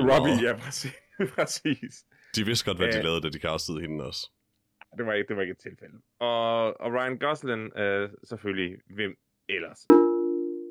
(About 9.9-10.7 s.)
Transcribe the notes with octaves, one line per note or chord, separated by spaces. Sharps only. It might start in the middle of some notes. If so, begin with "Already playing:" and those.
Already playing: D4 F4 A#4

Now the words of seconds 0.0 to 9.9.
Robbie, ja, præcis. præcis. De vidste godt, hvad de uh, lavede, da de castede hende også. det var ikke, det var ikke et tilfælde. Og, og Ryan Gosling, øh, selvfølgelig, hvem ellers